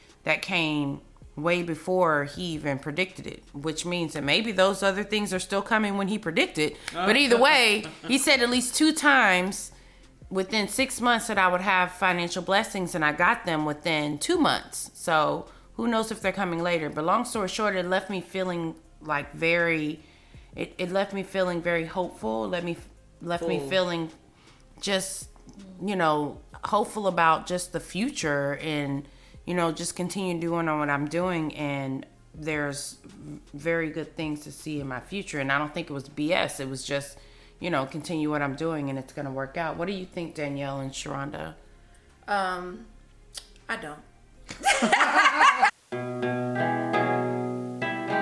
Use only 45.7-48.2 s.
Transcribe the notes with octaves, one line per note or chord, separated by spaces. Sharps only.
B2
B2
E3 G#3 G4
B2 F#3 G#4
G3 E4 E5
G3 G#3 G4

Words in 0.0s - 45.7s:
that came way before he even predicted it, which means that maybe those other things are still coming when he predicted. But either way, he said at least two times within six months that I would have financial blessings, and I got them within two months. So who knows if they're coming later? But long story short, it left me feeling like very. It, it left me feeling very hopeful. Let me left me feeling just you know hopeful about just the future and you know just continue doing on what I'm doing and there's very good things to see in my future and I don't think it was BS it was just you know continue what I'm doing and it's gonna work out what do you think Danielle and Sharonda Um, I don't.